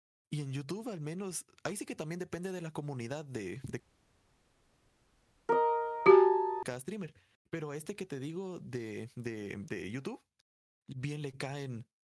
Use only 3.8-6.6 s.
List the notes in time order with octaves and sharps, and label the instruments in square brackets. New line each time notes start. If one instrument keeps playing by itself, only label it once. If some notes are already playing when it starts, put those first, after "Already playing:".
[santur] A#4 D#5
[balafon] F#4 G4 [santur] G#5 A5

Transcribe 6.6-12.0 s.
cada streamer, pero a este que te digo de, de, de YouTube, bien le caen,